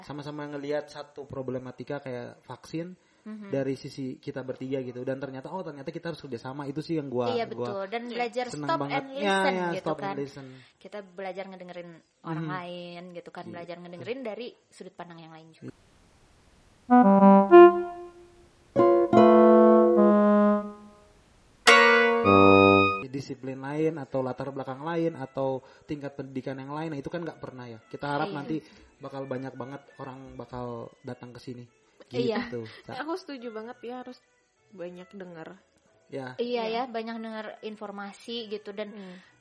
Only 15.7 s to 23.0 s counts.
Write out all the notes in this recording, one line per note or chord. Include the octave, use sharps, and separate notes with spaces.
B3
G3
G3
F4
F4 B4 C#5
A3 F4 B4
G#3
A#3 B4 C#5
G2 D#6